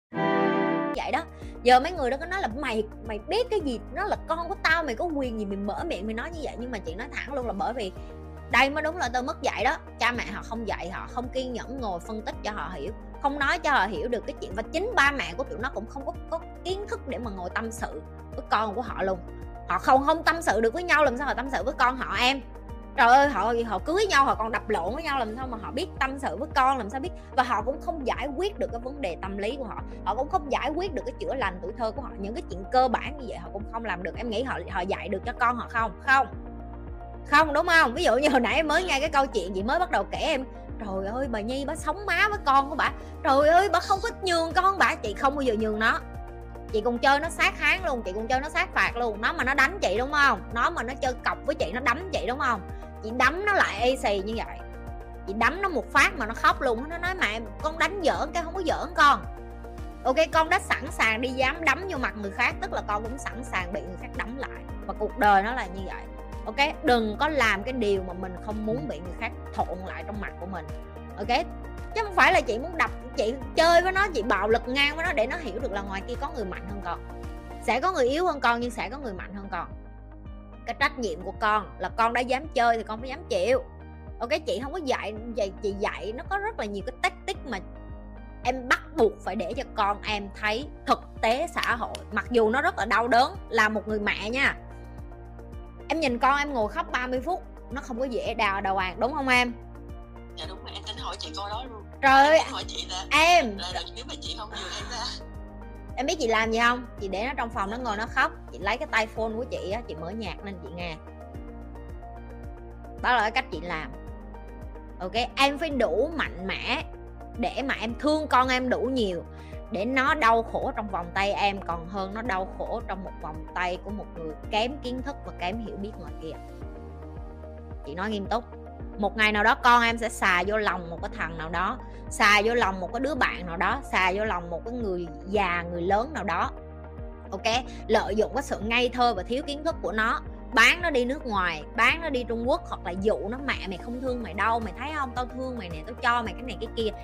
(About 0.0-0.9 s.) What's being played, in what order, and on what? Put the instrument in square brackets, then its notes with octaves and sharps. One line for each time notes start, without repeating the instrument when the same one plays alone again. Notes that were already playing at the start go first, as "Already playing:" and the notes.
[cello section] E3 G3 B3 E4 G4 [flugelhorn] D4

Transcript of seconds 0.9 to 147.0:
vậy đó. Giờ mấy người đó có nói là mày mày biết cái gì? Nó là con của tao mày có quyền gì mày mở miệng mày nói như vậy? Nhưng mà chị nói thẳng luôn là bởi vì đây mới đúng là tôi mất dạy đó. Cha mẹ họ không dạy họ không kiên nhẫn ngồi phân tích cho họ hiểu không nói cho họ hiểu được cái chuyện và chính ba mẹ của tụi nó cũng không có, có kiến thức để mà ngồi tâm sự với con của họ luôn. Họ không không tâm sự được với nhau làm sao họ tâm sự với con họ em? Trời ơi, họ họ cưới nhau, họ còn đập lộn với nhau, làm sao mà họ biết tâm sự với con, làm sao biết? Và họ cũng không giải quyết được cái vấn đề tâm lý của họ. Họ cũng không giải quyết được cái chữa lành tuổi thơ của họ. Những cái chuyện cơ bản như vậy họ cũng không làm được. Em nghĩ họ họ dạy được cho con họ không? Không. Không, đúng không? Ví dụ như hồi nãy em mới nghe cái câu chuyện gì mới bắt đầu kể em, trời ơi, bà nhi, bà sống má với con của bà. Trời ơi, bà không có nhường con bà. Chị không bao giờ nhường nó. Chị còn chơi nó sát háng luôn, chị còn chơi nó sát phạt luôn. Nó mà nó đánh chị, đúng không? Nó mà nó chơi cọc với chị, nó đấm chị, đúng không? Chị đấm nó lại y xì như vậy. Chị đấm nó một phát mà nó khóc luôn. Nó nói, mẹ, con đánh giỡn, cái không có giỡn con. Ok, con đã sẵn sàng đi dám đấm vô mặt người khác, tức là con cũng sẵn sàng bị người khác đấm lại. Và cuộc đời nó là như vậy. Ok, đừng có làm cái điều mà mình không muốn bị người khác thộn lại trong mặt của mình. Ok, chứ không phải là chị muốn đập, chị chơi với nó, chị bạo lực ngang với nó để nó hiểu được là ngoài kia có người mạnh hơn con. Sẽ có người yếu hơn con, nhưng sẽ có người mạnh hơn con cái trách nhiệm của con là con đã dám chơi thì con phải dám chịu. Ok chị không có dạy dạy chị dạy nó có rất là nhiều cái tactic mà em bắt buộc phải để cho con em thấy thực tế xã hội mặc dù nó rất là đau đớn là một người mẹ nha. Em nhìn con em ngồi khóc 30 phút nó không có dễ đào đầu hàng đúng không em? Dạ đúng rồi em tính hỏi chị coi đó luôn. Trời ơi em hỏi chị là em là, là nếu mà chị không nhường em ra em biết chị làm gì không? Chị để nó trong phòng nó ngồi nó khóc. Chị lấy cái tay phone của chị á, chị mở nhạc lên chị nghe. Đó là cái cách chị làm. Ok, em phải đủ mạnh mẽ để mà em thương con em đủ nhiều để nó đau khổ trong vòng tay em, còn hơn nó đau khổ trong một vòng tay của một người kém kiến thức và kém hiểu biết ngoài kia. Chị nói nghiêm túc một ngày nào đó con em sẽ xà vô lòng một cái thằng nào đó, xà vô lòng một cái đứa bạn nào đó, xà vô lòng một cái người già, người lớn nào đó. Ok? Lợi dụng cái sự ngây thơ và thiếu kiến thức của nó. Bán nó đi nước ngoài, bán nó đi trung quốc hoặc là dụ nó, mẹ, mày không thương mày đâu, mày thấy không? Tao thương mày nè, tao cho mày cái này cái kia.